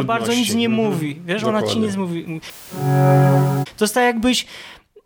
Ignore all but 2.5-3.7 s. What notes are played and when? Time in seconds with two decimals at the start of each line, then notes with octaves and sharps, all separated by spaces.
2.72 C#3 F#3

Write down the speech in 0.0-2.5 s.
bardzo nic nie mm -hmm. mówi. Wiesz, Dokładnie. ona ci nic mówi.